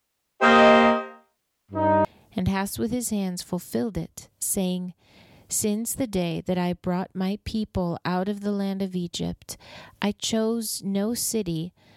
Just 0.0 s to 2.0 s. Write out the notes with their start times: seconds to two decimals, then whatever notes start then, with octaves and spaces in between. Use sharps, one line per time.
0.41 A#3 G4 C5 D#5
1.72 G2 G3 D#4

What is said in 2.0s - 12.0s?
and has with his hands fulfilled it, saying, since the day that I brought my people out of the land of Egypt, I chose no city